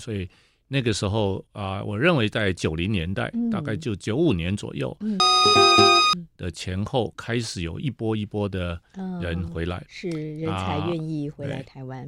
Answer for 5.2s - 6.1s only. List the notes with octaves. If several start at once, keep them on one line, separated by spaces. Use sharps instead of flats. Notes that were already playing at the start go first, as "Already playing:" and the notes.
Already playing: F#4 D#6
G#4
F4 G4
F4 G4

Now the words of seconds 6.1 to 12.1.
的前后，开始有一波一波的人回来，嗯、是人才愿意回来台湾。